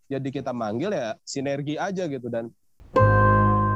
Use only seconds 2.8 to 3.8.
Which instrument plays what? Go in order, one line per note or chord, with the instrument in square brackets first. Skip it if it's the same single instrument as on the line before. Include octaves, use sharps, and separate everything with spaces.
[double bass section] G#1 G#2 [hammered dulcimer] C5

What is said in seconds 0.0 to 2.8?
Jadi kita manggil ya sinergi aja gitu dan